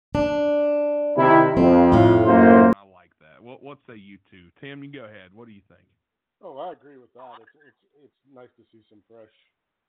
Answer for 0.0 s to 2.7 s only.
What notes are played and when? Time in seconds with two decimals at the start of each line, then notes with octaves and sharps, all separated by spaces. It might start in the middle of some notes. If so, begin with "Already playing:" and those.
0.15 D4
1.18 C3 D#3 E4
1.57 F2 C4
1.92 A2 F4
2.26 F#2 A#3 C5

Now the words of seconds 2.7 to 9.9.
I like that. What what say you two? Tim, you go ahead. What do you think? Oh, I agree with that. It's it's it's nice to see some fresh